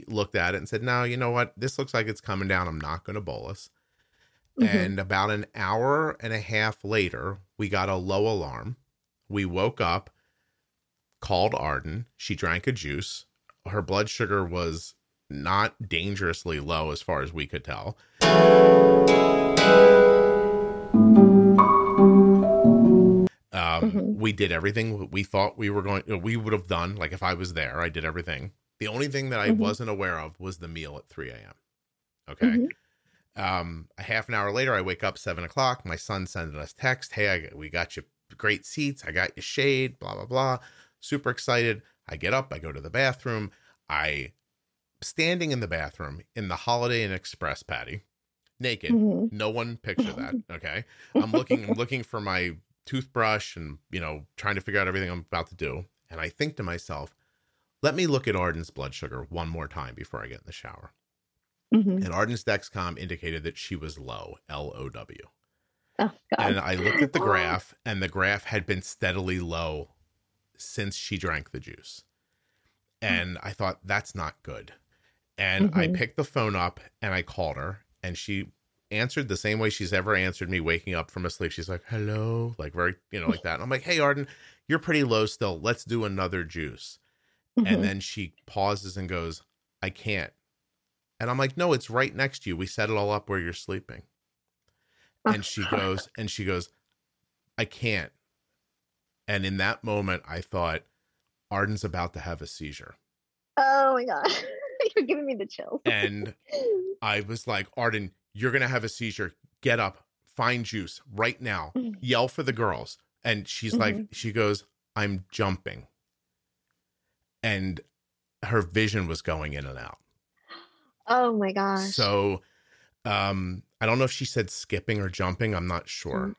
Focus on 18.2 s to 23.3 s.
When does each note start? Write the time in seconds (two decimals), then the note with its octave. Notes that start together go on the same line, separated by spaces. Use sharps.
18.21 C#3 E3 F#3 A3 B3
19.08 G#3 E4
19.57 G3 G#3 E4 B4 E5 F#5
20.94 A2
21.16 G3
21.58 C#6
21.98 G3
22.42 E5
22.64 A#2
22.85 F#3